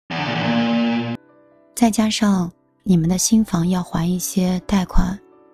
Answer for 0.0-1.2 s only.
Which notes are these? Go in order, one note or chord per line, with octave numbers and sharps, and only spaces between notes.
E2
D3
A#2
E2
A#2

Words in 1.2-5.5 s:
再加上你们的新房要还一些贷款，